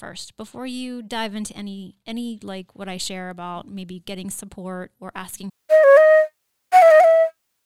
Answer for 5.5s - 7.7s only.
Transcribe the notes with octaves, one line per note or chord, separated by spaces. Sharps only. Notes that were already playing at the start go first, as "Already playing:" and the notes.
D#5
C#5
D#5
F#5
E5
D#5
F#5
E5